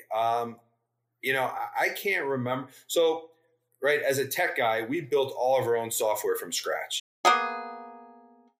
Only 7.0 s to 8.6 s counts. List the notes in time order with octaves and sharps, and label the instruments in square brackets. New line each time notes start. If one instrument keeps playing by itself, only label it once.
[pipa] A#3 B3 G#4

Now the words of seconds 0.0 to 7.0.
Um, you know, I, I can't remember. So right? As a tech guy, we built all of our own software from scratch.